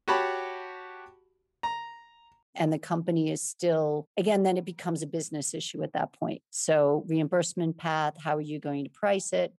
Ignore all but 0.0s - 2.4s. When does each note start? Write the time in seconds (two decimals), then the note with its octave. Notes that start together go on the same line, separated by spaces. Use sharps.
0.08 F#4 G4 C#5 A5 B5
1.63 A#5